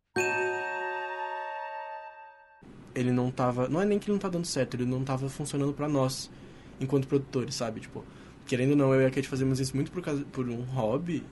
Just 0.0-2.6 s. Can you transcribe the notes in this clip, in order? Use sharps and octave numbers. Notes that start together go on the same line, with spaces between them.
F#4 C#5 D#5 A5 A#5 G6 D#7 E7